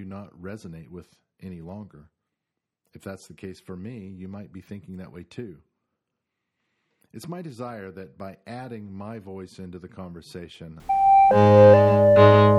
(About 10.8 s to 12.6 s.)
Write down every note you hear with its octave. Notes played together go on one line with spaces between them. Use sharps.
G5
G#2 G#3 C5
D5
G#2 G#3